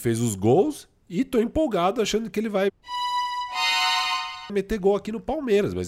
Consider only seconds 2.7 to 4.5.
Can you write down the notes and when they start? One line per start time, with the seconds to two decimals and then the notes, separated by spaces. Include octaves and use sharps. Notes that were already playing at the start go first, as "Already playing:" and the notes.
2.88 B5
3.53 F#5 A#5 C6 D#6 E6 F#6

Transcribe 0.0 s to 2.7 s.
fez os gols e tô empolgado achando que ele vai